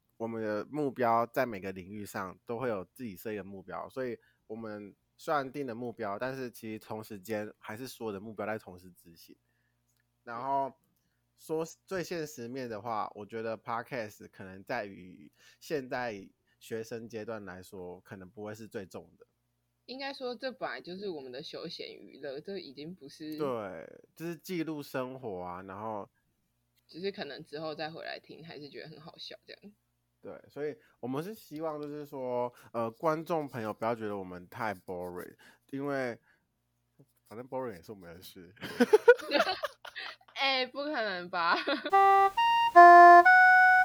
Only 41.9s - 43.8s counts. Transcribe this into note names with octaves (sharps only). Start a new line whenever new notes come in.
G4
A#5
F4
F#5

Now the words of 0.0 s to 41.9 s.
我们的目标在每个领域上都会有自己设一个目标，所以我们虽然定了目标，但是其实同时间还是所有的目标在同时执行，然后。说最现实面的话，我觉得 Podcast 可能在于现在学生阶段来说，可能不会是最重的。应该说，这本来就是我们的休闲娱乐，这已经不是对，就是记录生活啊，然后只是可能之后再回来听，还是觉得很好笑这样。对，所以我们是希望就是说，呃，观众朋友不要觉得我们太 boring，因为 反正 boring 也是我们的事。哎、欸，不可能吧？